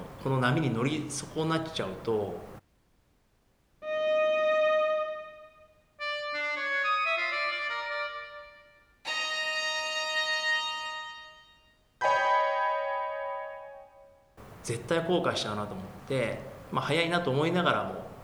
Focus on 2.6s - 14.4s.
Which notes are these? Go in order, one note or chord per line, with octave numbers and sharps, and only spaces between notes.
D#5
D5
D4
C#5
D#6
E5
F4
D5
D5
A#4
D5
D#5 A#5
C#5 D#5 G5 G#5 B5 G6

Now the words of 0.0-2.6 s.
この波に乗り損なっちゃうと